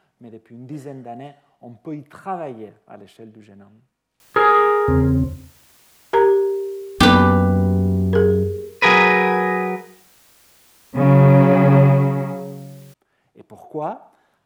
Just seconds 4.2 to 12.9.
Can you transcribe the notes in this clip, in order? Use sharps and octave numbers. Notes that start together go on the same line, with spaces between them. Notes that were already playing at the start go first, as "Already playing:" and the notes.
G#4 A#4
E2 C#3 C4
G4 A#4 A#5
F#2 A#3 B3 D#4 G4 B4
G#4 A#4
F#3 G#4 A#4 B4
C#3 F#3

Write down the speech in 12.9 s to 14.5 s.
Et pourquoi?